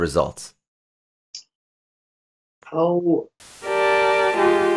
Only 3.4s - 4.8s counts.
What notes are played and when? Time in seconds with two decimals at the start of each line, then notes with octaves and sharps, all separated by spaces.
3.65 G4 A#4 D5 A5
4.36 G#3 F4 G4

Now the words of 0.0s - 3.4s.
results? how